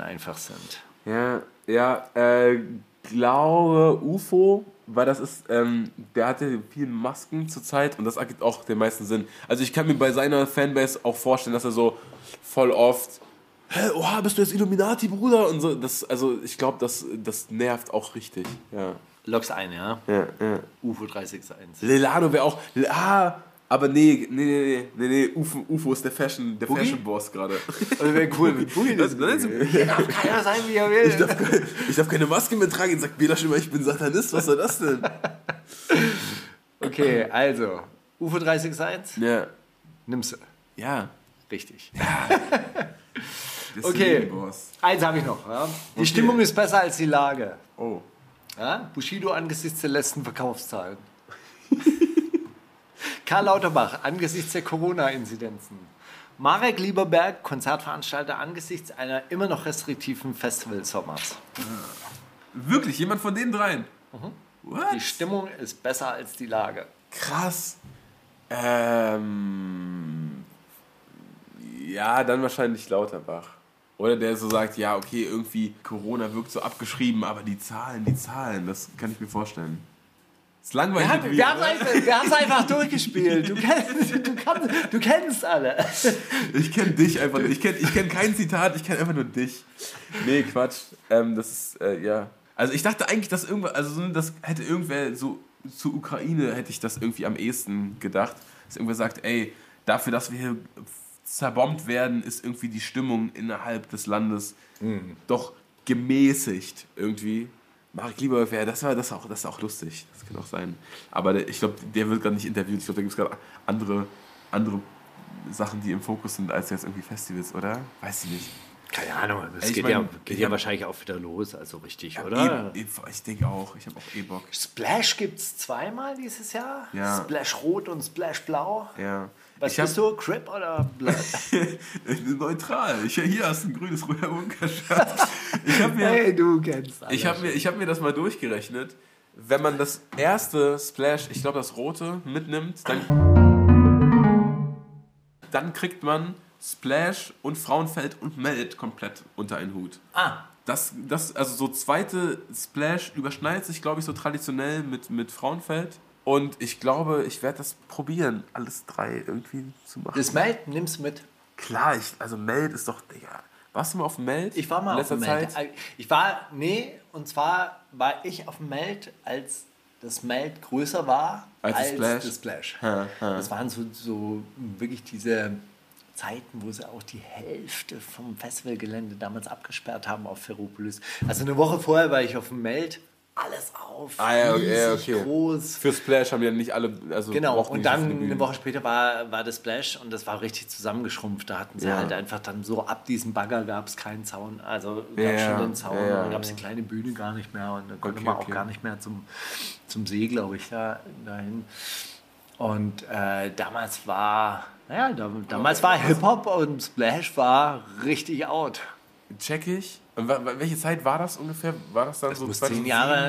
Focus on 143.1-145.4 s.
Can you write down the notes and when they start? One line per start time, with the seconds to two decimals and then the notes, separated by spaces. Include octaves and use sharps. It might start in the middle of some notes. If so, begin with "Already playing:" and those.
Already playing: D3
143.20 F2
143.36 F2 A#3
143.52 F2
143.68 D3 B3
143.85 D3
144.01 D3 B3
144.12 A#3
144.18 D3
144.24 G#3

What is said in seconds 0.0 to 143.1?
einfach sind. Ja, ja, äh, glaube UFO, weil das ist, ähm, der hatte viele Masken zurzeit und das ergibt auch den meisten Sinn. Also ich kann mir bei seiner Fanbase auch vorstellen, dass er so voll oft, hä, oha, bist du jetzt Illuminati, Bruder? Und so, das, also ich glaube, das, das nervt auch richtig, ja. Logs ein, ja? Ja, ja. UFO 361. Lelano wäre auch, ah, aber nee, nee, nee, nee, nee, UFO, UFO ist der Fashion, der Boogie? Fashion Boss gerade. Das wäre cool, Boogie das Das- darf keiner sein, wie er will. Ich darf, ich darf keine Maske mehr tragen. Jetzt sagt Bela schon mal, ich bin Satanist. Was soll das denn? Okay, also, UFO 361, Ja. nimmst du. Ja. Richtig. Der Okay. Boss. Eins habe ich noch. Ja? Die Stimmung ist besser als die Lage. Oh. Ja? Bushido angesichts der letzten Verkaufszahlen. Karl Lauterbach angesichts der Corona-Inzidenzen. Marek Lieberberg, Konzertveranstalter angesichts einer immer noch restriktiven Festivalsommers. Wirklich? Jemand von den dreien? What? Die Stimmung ist besser als die Lage. Krass. Ähm. Ja, dann wahrscheinlich Lauterbach. Oder der so sagt, ja, okay, irgendwie Corona wirkt so abgeschrieben, aber die Zahlen, die Zahlen, das kann ich mir vorstellen. Das ist langweilig. Wir haben wir einfach, wir haben's einfach durchgespielt. Du kennst, du, kannst, du kennst alle. Ich kenne dich einfach nicht. Ich kenne ich kenn kein Zitat, ich kenne einfach nur dich. Nee, Quatsch. Ähm, das ist, äh, ja. Also ich dachte eigentlich, dass irgendwer, also so, das hätte irgendwer so zur Ukraine hätte ich das irgendwie am ehesten gedacht. Dass irgendwer sagt, ey, dafür, dass wir hier zerbombt werden, ist irgendwie die Stimmung innerhalb des Landes doch gemäßigt irgendwie. Marek Lieber wäre, das war das auch, das ist auch lustig. Das kann auch sein. Aber der, ich glaube, der wird gerade nicht interviewt. Ich glaube, da gibt es gerade andere, andere Sachen, die im Fokus sind, als jetzt irgendwie Festivals, oder? Weiß ich nicht. Keine Ahnung, das Ich geht, mein, ja, geht ja hab- wahrscheinlich auch wieder los, also richtig, oder? Eh, eh, ich denke auch. Ich habe auch eh Bock. Splash gibt es zweimal dieses Jahr. Ja. Splash Rot und Splash Blau. Ja. Was ich hab- bist du, Crip oder Blood? Neutral. Ich, hier hast du ein grünes Roter Bunker-Shirt. Ich habe mir, hey, du kennst alle. ich hab mir, ich hab mir das mal durchgerechnet. Wenn man das erste Splash, ich glaube das rote, mitnimmt, dann,